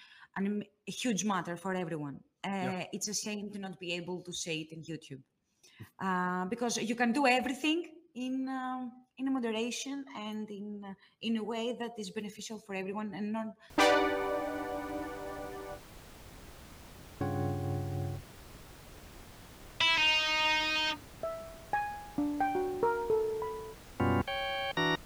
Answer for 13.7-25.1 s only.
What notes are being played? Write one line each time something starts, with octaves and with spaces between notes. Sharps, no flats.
D4 D#4 G4 B4 D5 F#5
G2 C#3 F4 C#5 F#5 G5
E4
D#4
E5
G#5
D4
G5
F#4
A#4
A4
B5
F#2 B2 G3 B3 C#4 F4
C#5 G5
E3 D4 F#4 A#5 A#6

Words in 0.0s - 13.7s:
an, a huge matter for everyone. Uh, yeah. It's a shame to not be able to say it in YouTube uh, because you can do everything in um, in moderation and in uh, in a way that is beneficial for everyone and not